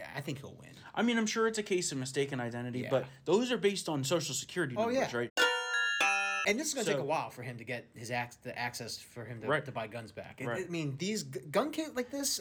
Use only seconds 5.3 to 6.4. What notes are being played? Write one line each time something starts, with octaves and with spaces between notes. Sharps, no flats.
A#4 B4 F#5 F6 A6 F7
G#6
G3 E6 D#7 E7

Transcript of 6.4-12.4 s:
and this is going to So- take a while for him to get his ac- the access for him to, Right. to buy guns back. Right. I mean, these g- gun kit like this.